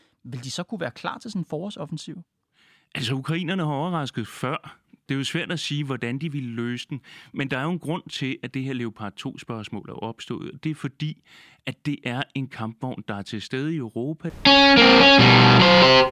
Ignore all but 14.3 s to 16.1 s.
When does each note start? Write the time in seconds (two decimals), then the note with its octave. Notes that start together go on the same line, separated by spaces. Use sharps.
14.46 C#4
14.77 A#3 C4
15.00 C#4
15.19 B2 G3
15.60 F#3 C5
15.82 G4 C5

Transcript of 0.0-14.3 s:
vil de så kunne være klar til sådan en forårsoffensiv? Altså, ukrainerne har overrasket før det er jo svært at sige, hvordan de ville løse den, men der er jo en grund til, at det her Leopard 2-spørgsmål er opstået. Det er fordi, at det er en kampvogn, der er til stede i Europa.